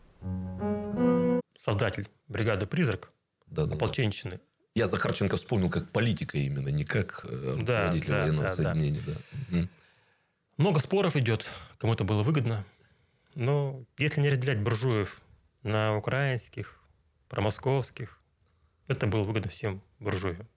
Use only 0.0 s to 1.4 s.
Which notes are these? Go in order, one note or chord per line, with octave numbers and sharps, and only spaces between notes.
F#2
G#3
F3 B3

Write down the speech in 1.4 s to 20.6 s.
создатель бригады «Призрак», Да-да-да. ополченщины. Я Захарченко вспомнил как политика именно, не как э, Да, руководитель да, военного да, да. соединения. Да. Мгм. Много споров идет, кому это было выгодно. Но если не разделять буржуев на украинских, промосковских, это было выгодно всем буржуям.